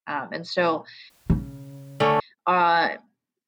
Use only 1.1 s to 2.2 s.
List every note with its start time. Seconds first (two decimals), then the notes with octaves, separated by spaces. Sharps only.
1.30 C#3
2.00 D3 A3 C#4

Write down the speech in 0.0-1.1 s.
Um, and so,